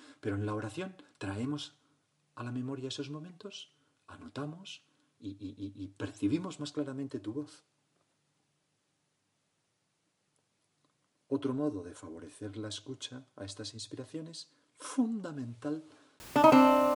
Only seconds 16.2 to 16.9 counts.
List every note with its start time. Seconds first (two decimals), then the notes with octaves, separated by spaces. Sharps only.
16.36 D4
16.44 D#4
16.52 C4 D4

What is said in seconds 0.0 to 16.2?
Pero en la oración traemos a la memoria esos momentos, anotamos y, percibimos más claramente tu voz. Otro modo de favorecer la escucha a estas inspiraciones, fundamental,